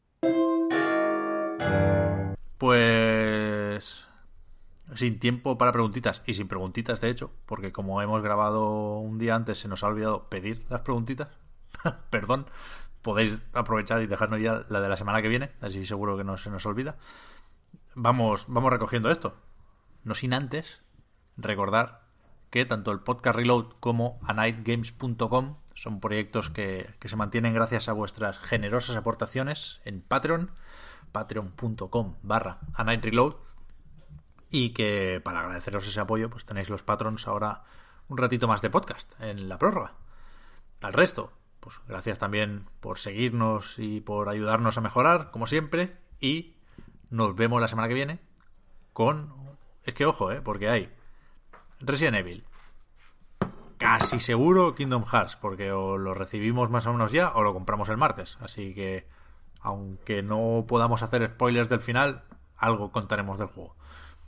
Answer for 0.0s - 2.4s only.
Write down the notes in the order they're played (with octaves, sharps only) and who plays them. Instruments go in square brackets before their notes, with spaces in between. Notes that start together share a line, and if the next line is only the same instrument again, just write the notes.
[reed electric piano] E4 [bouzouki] C5
[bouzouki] D#3 G#3 C#4 [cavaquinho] F#4 D5 F5
[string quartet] E2 G2 [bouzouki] D3 A#3 [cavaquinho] G#4 F#5